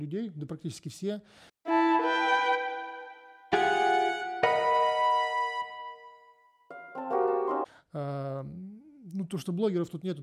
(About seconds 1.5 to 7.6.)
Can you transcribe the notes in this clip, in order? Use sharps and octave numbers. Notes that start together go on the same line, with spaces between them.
E4 A5
B4 G5
F4 G4 G#4 F#5
A#4 D#5 F#5 B5
F5
C4 A5
A#3 C4 F#4 G4
A5
C#4 D#4 C6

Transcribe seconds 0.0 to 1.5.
людей, да практически все,